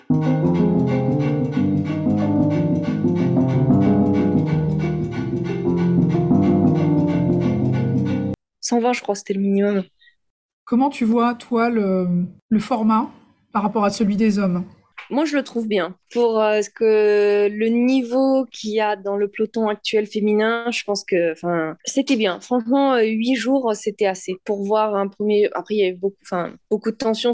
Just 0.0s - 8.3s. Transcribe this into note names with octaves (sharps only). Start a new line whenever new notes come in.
D#3
C4
F2
G#3
C3
C4
D3
A#3
D3
G2
D#3
D#4
G#2
D4
D#3
F2
D#3
G#2
F3
C3
C3
D2
G2
G#3
G2
F3
D#3
D#2
G3
F4
A#2
C2
F3
G4
F2
F1
D#3
F4
G2
F3
D#3
D4
F2
F1
F3
G#2
C3
A#3
G2
C4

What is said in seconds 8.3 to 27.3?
120, je crois, c'était le minimum. Comment tu vois, toi, le, le format par rapport à celui des hommes? Moi, je le trouve bien. Pour euh, ce que le niveau qu'il y a dans le peloton actuel féminin, je pense que, enfin, c'était bien. Franchement, euh, huit jours, c'était assez pour voir un premier. Après, il y avait beaucoup, enfin, beaucoup de tension.